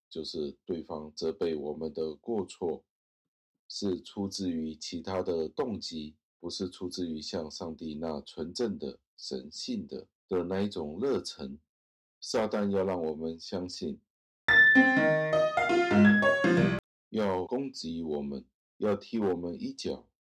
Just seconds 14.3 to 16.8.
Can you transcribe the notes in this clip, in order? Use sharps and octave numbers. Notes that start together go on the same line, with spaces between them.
A6
C4
D#3
D#5
F5
F4
G#2
G#6
C#5
F3
C2